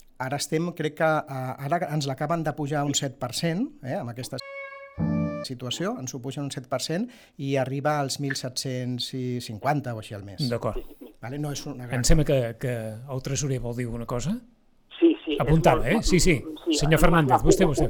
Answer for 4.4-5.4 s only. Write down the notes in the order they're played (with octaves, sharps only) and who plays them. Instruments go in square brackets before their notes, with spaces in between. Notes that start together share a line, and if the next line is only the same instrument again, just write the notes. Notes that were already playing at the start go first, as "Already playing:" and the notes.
Already playing: [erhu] C#5
[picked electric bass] F#2 E3 A3 D4 [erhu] D5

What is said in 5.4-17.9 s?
situació, ens ho pugen un 7% i arriba als 1.750 o així al mes. D'acord. Vale? No és una gran... Em sembla que, que el tresorer vol dir una cosa. Sí, sí. és Apuntava, eh? Sí, sí. Senyor només Fernández, un- vostè, vostè.